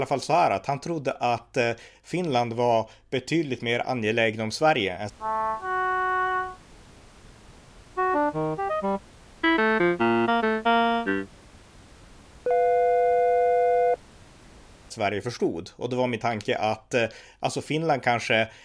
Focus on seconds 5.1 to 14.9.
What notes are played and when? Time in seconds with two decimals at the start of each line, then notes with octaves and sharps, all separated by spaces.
5.22 A3
5.62 F#4
7.97 F#4
8.14 D4
8.34 D#3
8.58 G4
8.70 D#5
8.83 G3
9.43 E4
9.58 A3
9.80 F3
10.00 A#2
10.27 A#3
10.43 A3
10.65 A#3
11.06 G2
12.46 B4 F5